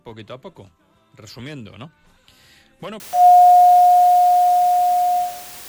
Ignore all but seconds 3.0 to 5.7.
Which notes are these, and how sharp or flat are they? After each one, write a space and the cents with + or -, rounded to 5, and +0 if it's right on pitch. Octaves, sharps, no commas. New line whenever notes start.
D5 +0 F5 +45